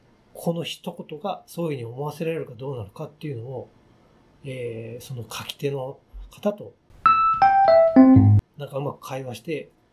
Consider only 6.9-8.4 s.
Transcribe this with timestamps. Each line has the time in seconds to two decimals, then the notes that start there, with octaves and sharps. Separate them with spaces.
7.06 E6
7.42 G5
7.68 E5
7.96 C4
8.16 G#2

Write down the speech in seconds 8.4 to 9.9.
なんかうまく会話して、